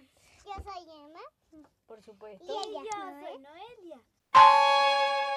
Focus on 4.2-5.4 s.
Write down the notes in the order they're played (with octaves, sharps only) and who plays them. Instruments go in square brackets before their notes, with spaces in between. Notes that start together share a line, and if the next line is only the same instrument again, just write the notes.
[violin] C#5 G#5 [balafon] A5 C6